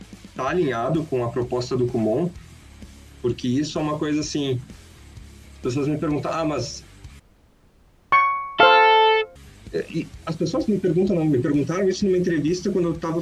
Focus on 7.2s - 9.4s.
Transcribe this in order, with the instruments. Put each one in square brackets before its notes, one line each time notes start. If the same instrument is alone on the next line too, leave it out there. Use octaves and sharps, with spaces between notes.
[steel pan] C#6
[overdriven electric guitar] A4 [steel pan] C5 F5